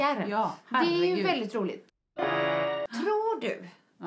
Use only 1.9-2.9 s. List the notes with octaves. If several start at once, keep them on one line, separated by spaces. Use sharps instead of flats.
C#3 E3 F4 G#4 D5 F#5 A#5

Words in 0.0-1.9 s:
Ja, ja, det är ju väldigt roligt.